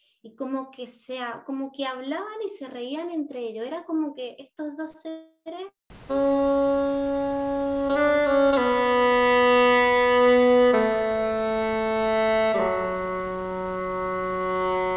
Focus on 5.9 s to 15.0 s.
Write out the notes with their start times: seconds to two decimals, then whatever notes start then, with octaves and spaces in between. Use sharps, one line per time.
6.10 C#4
7.89 C#4
7.96 D4
8.26 C#4
8.53 C#4
8.58 B3
10.73 A3
12.54 G3
12.59 F#3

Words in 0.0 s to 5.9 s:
y como que, sea, como que hablaban y se reían entre ellos, era como que estos dos seres